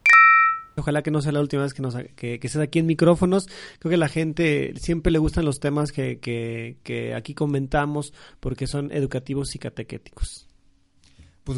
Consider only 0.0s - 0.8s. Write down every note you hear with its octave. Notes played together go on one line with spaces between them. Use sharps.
E6 A#6 D7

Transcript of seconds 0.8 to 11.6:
Ojalá que no sea la última vez que, nos, que, que estés aquí en micrófonos. Creo que la gente siempre le gustan los temas que, que, que aquí comentamos porque son educativos y catequéticos. Pues